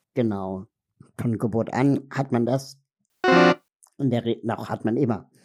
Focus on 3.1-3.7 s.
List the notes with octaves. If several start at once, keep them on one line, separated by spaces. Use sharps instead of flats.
F3 C4 D4 F#4